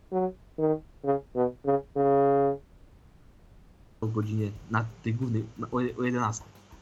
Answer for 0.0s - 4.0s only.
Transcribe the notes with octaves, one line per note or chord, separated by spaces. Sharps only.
F#3
D#3
C#3
B2
C#3
C#3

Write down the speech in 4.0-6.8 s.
o godzinie, na tej głównej, o, o 11.